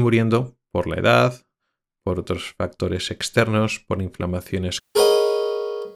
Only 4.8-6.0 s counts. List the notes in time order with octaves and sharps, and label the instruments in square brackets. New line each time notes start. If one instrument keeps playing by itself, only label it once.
[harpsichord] G#4 A#4 B4 C#5 D#5 F#5